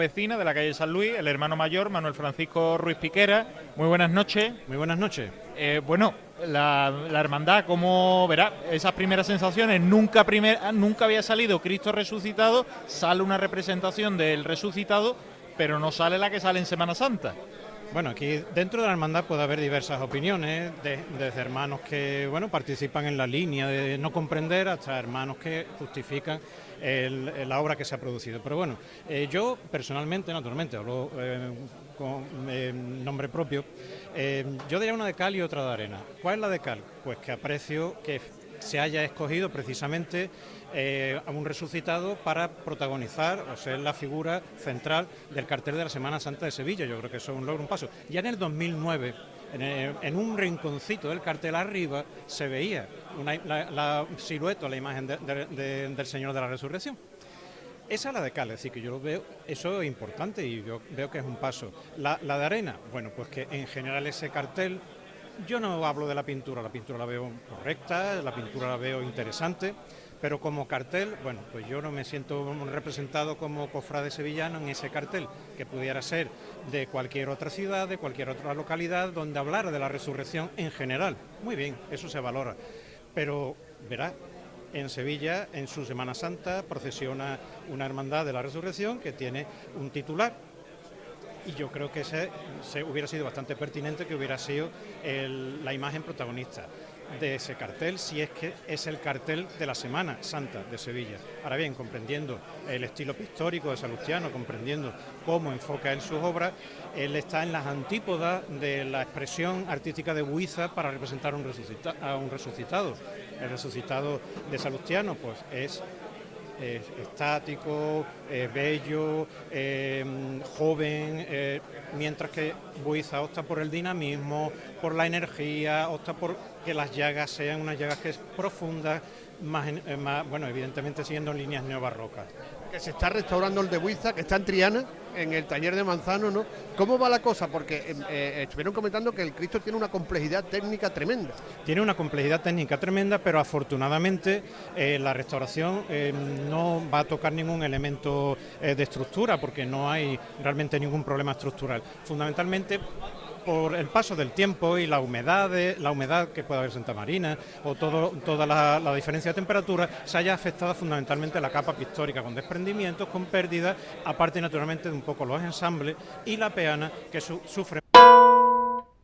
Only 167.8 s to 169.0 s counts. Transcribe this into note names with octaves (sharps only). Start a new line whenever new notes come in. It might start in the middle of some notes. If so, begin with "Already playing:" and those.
A#3 B4